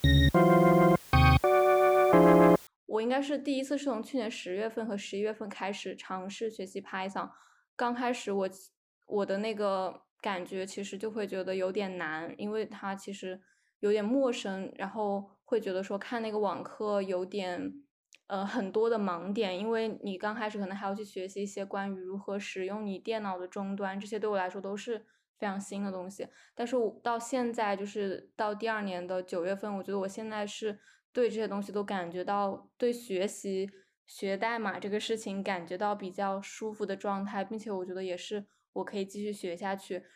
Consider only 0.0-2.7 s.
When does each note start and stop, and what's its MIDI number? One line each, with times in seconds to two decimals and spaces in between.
0.04 0.28 38
0.04 0.28 49
0.04 0.28 94
0.34 0.95 52
0.34 0.95 54
0.34 0.95 65
0.34 0.95 72
1.13 1.37 39
1.13 1.37 48
1.13 1.37 79
1.13 1.37 85
1.13 1.37 87
1.44 2.12 66
1.44 2.12 74
2.13 2.55 53
2.13 2.55 62
2.13 2.55 64
2.13 2.55 68
2.13 2.55 72